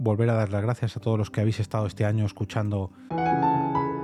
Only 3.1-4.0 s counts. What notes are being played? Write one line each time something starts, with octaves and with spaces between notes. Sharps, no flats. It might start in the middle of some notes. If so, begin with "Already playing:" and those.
E3 G#5
F#5
G#5
C#3
A5
C#2
C#2 B5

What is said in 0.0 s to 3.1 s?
volver a dar las gracias a todos los que habéis estado este año escuchando